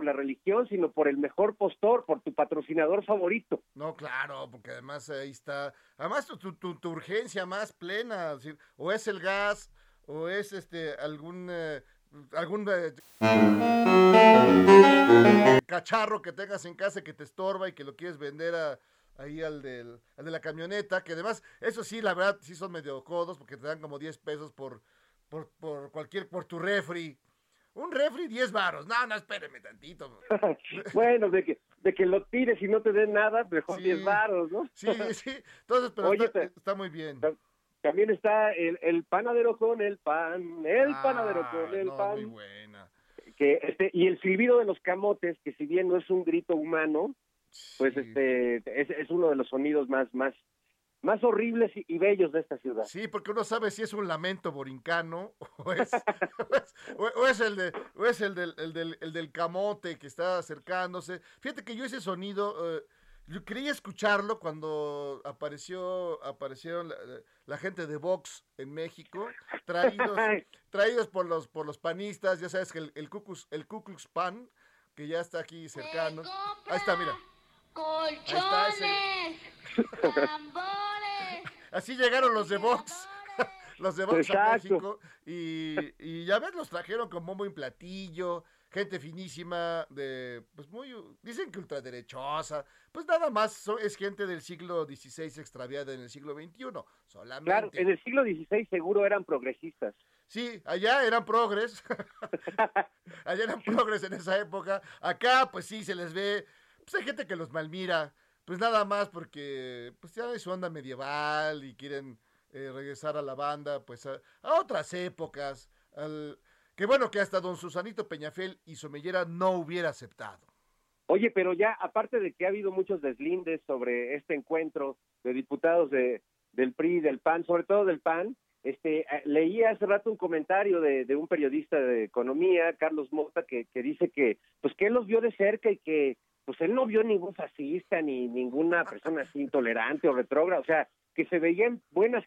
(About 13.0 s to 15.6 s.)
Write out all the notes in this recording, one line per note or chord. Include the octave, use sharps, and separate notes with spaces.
A2
G#2
A#3
F#3
A3
B2
F#2
G3
C#4
A#2
G#3
C3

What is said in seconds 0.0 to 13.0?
la religión, sino por el mejor postor, por tu patrocinador favorito. No, claro, porque además ahí está, además tu, tu, tu- urgencia más plena, o es el gas, o es este algún eh, algún eh,